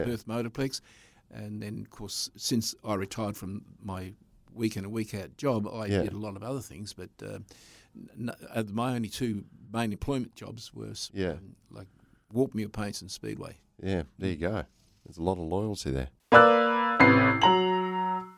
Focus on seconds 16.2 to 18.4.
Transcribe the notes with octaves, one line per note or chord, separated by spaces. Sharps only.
A#3 B4 D5 E6 F#6
A1 C3 B4 C7
F#3 A#5 F#7